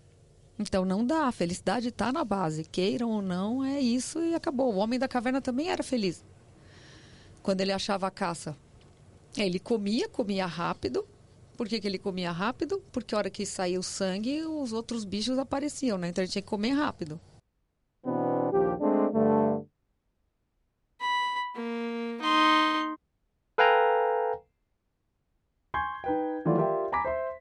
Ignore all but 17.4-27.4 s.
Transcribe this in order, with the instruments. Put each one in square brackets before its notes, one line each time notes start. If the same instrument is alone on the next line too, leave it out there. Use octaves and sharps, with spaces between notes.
[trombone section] B2 E3 B3 C4 D4
A#1 D#2 F3 G4
G#3 A3 C4 D4
G2 D3 A3
[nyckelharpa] B5
A#3
D#4 C6
[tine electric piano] A4 B4 F5 G5 G#5 A#5
[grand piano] G#5 C6 C#6 G6 G#6
D#4 B4 G5
D#3 E3 F#3 A3 F4 D5
F4 G4 A#4 D5 E5 G5
G#5 A#5 B5 D6 B6
C5 E5 C6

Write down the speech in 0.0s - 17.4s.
Então não dá. A felicidade está na base. Queiram ou não, é isso e acabou. O homem da caverna também era feliz. Quando ele achava a caça. Ele comia, comia rápido. Por que, que ele comia rápido? Porque a hora que saía o sangue, os outros bichos apareciam, né? Então ele tinha que comer rápido.